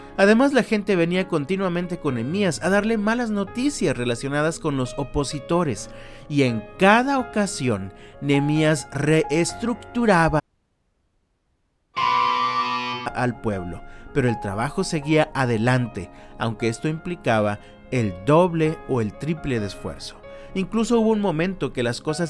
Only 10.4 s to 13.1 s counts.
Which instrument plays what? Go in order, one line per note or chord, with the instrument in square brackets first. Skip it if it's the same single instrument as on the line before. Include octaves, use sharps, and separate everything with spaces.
[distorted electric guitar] B2 [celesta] B5 C6 [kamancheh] D6